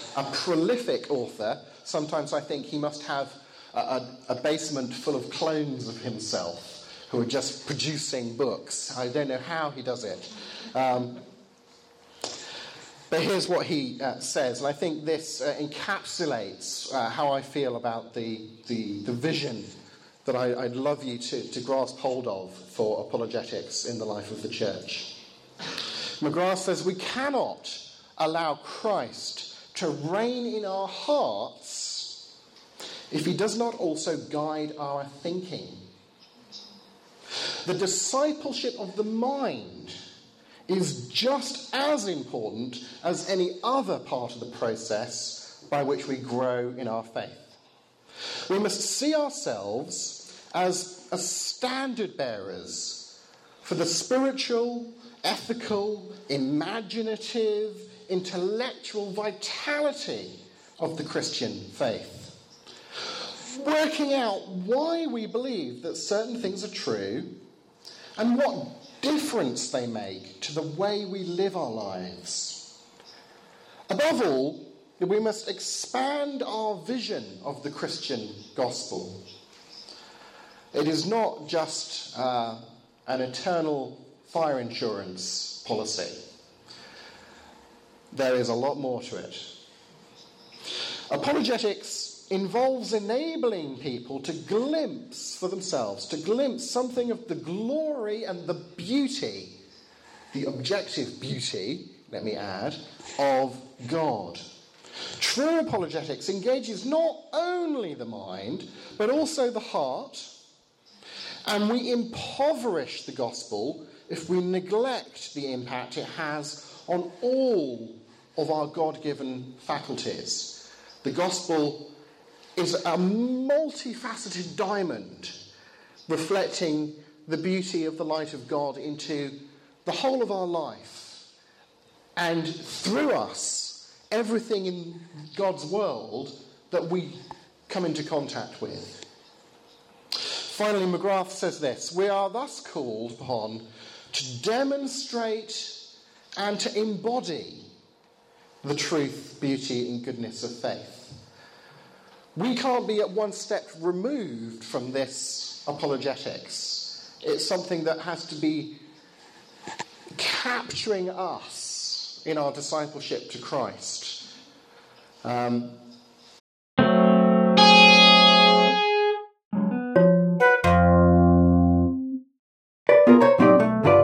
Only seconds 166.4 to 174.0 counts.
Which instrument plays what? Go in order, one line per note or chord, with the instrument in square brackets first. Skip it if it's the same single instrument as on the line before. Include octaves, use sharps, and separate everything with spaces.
[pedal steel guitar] F#3 A3 C4
[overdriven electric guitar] G#4
[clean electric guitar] D3 F#3 G#3
B3
[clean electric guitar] F3 [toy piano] F4 F#4 C#5
[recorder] B4 [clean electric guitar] F#5
[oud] F2
[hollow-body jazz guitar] B4 D5
B3 F4 G#4 A#4
C5 C#5 A#5
A2 F#3 C4 D#4 G4 D5
B1 A3
C2 G2 D3 F4 B4 D5